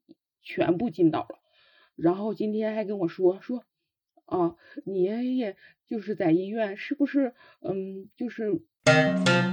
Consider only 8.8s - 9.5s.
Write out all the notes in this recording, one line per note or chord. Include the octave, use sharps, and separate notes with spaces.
D#3 C4
F#3
C3 F3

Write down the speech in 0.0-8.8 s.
全部尽到了。然后今天还跟我说说，啊，你爷爷就是在医院，是不是嗯，就是